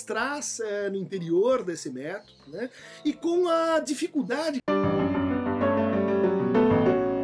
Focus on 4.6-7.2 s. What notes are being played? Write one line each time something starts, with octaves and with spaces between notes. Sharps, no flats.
G3 D4 D5
A1
F#2
F#2
B3
G2
A3 C#4 C#5
A3
G3
G3
F#3
B2
A3 B3 A4
A1
C#4 F#4